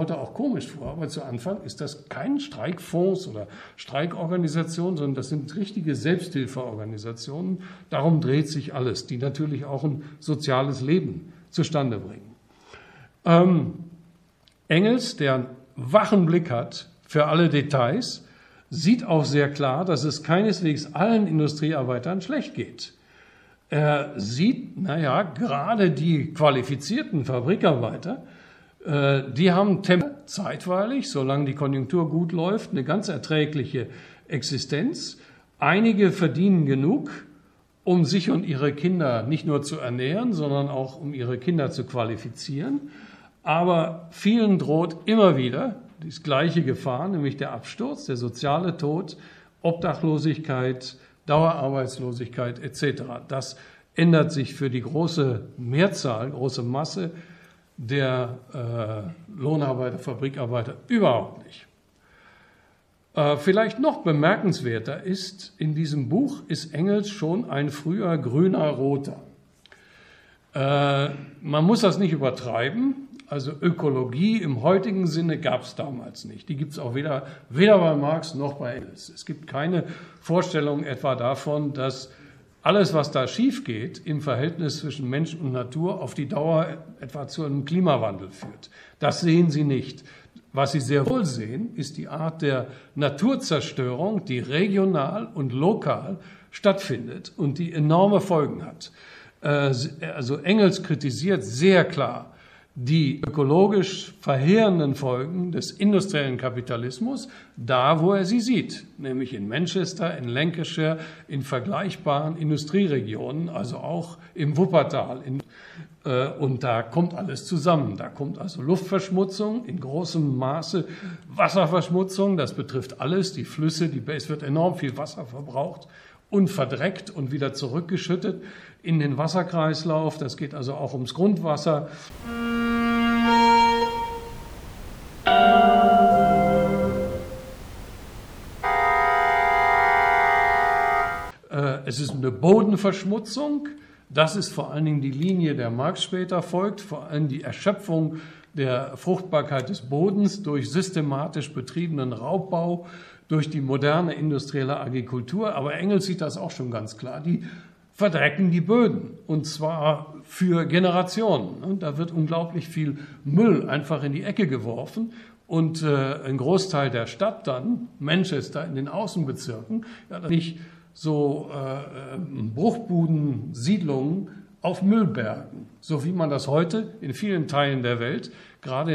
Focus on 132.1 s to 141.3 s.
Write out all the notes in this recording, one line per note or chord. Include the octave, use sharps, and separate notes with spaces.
A#3
A#4
G3 G#3 A#3 F5 F#5
C2 D#3 C5
F2 B2
G4 G#4 A#4 B4 F5 F#5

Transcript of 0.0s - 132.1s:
heute auch komisch vor, aber zu Anfang ist das kein Streikfonds oder Streikorganisation, sondern das sind richtige Selbsthilfeorganisationen. Darum dreht sich alles, die natürlich auch ein soziales Leben zustande bringen. Ähm, Engels, der einen wachen Blick hat für alle Details, sieht auch sehr klar, dass es keineswegs allen Industriearbeitern schlecht geht. Er sieht, naja, gerade die qualifizierten Fabrikarbeiter, die haben zeitweilig, solange die Konjunktur gut läuft, eine ganz erträgliche Existenz. Einige verdienen genug, um sich und ihre Kinder nicht nur zu ernähren, sondern auch um ihre Kinder zu qualifizieren. Aber vielen droht immer wieder die gleiche Gefahr, nämlich der Absturz, der soziale Tod, Obdachlosigkeit, Dauerarbeitslosigkeit etc. Das ändert sich für die große Mehrzahl, große Masse der äh, Lohnarbeiter, Fabrikarbeiter überhaupt nicht. Äh, vielleicht noch bemerkenswerter ist, in diesem Buch ist Engels schon ein früher grüner Roter. Äh, man muss das nicht übertreiben. Also Ökologie im heutigen Sinne gab es damals nicht. Die gibt es auch weder, weder bei Marx noch bei Engels. Es gibt keine Vorstellung etwa davon, dass alles, was da schief geht im Verhältnis zwischen Mensch und Natur, auf die Dauer etwa zu einem Klimawandel führt. Das sehen Sie nicht. Was Sie sehr wohl sehen, ist die Art der Naturzerstörung, die regional und lokal stattfindet und die enorme Folgen hat. Äh, also Engels kritisiert sehr klar die ökologisch verheerenden Folgen des industriellen Kapitalismus da, wo er sie sieht, nämlich in Manchester, in Lancashire, in vergleichbaren Industrieregionen, also auch im Wuppertal. In, äh, und da kommt alles zusammen. Da kommt also Luftverschmutzung in großem Maße, Wasserverschmutzung, das betrifft alles, die Flüsse, die, es wird enorm viel Wasser verbraucht und verdreckt und wieder zurückgeschüttet in den Wasserkreislauf. Das geht also auch ums Grundwasser.